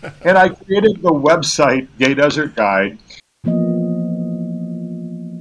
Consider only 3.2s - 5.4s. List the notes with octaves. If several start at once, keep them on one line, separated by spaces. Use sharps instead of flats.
E3 F3 A#3 B3 D#5